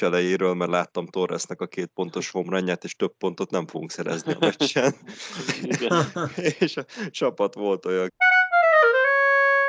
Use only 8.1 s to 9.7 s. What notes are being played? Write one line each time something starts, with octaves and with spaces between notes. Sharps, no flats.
F#5
F#5
F5
E5
D#5
A#4
C5
C#5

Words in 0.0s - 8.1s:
elejéről, mert láttam Torresnek a két pontos homranyát, és több pontot nem fogunk szerezni a meccsen. és a csapat volt olyan